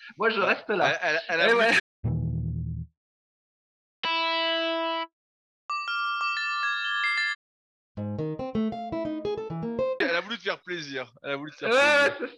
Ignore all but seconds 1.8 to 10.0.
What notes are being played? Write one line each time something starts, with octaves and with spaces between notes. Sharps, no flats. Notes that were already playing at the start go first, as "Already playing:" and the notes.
D#2 A#2 D#3 E3
E4
D6
F6
D6
A6
G#6
G7
C7
A6
G#2
D#3
C4
A3
F5
E4
D#4
G#4
A4
E3
A#3
C5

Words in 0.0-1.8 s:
moi, je reste là. Elle, elle- elle a voulu, ouais.